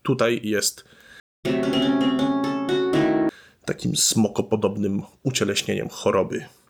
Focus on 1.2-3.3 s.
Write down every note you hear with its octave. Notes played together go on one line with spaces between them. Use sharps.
C3 F#3 A3
C#4
C4
C#4
C4
C#4
A4
F#4
D#3 A3 E4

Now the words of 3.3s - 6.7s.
takim smokopodobnym ucieleśnieniem choroby.